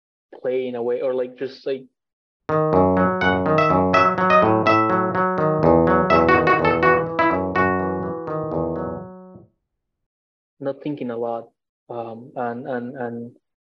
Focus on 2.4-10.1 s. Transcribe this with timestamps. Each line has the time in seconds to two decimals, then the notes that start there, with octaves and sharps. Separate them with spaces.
2.49 D#3
2.73 F#2
2.97 F#3
3.21 F#2 F#5
3.46 D#3
3.58 E5
3.70 F#2
3.93 F#3 E5
4.18 F#3
4.30 D#5
4.42 A2
4.66 A2 E5
4.90 F#3
5.15 F#3
5.38 D#3
5.63 E2
5.87 F#3
6.10 E2 E5
6.29 F#4
6.35 D#3
6.47 F#4
6.59 E2
6.65 A4
6.83 E3 F#4
7.07 E3
7.19 E4
7.31 F#2
7.55 F#2 F#4
7.79 E3
8.03 E3
8.27 D#3
8.52 E2
8.76 F#3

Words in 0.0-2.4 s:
play in a way or like just like